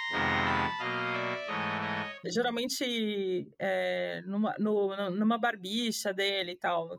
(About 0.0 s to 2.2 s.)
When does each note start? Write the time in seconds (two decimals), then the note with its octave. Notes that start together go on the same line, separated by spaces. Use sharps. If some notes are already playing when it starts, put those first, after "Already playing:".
Already playing: A#5 C6
0.11 F2 C3 D#3 G#3 B3
0.46 A5 B5
0.79 B2 F#3 A#3 D#5 F5
1.13 D5 E5
1.47 G#2 E3 A3 C#5 D#5
1.81 C#5 D#5